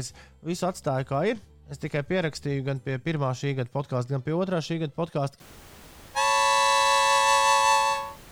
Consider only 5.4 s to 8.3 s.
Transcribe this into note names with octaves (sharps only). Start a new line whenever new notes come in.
C#5 A5 B5